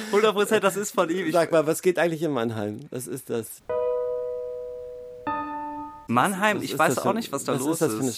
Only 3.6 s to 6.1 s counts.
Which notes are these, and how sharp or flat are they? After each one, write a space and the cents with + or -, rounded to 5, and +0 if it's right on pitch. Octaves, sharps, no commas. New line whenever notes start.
B4 +0 D#5 +0
D4 +0 A5 +20 D#6 +0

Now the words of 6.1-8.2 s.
Mannheim, Was ich ist weiß auch für- nicht, was da was los ist.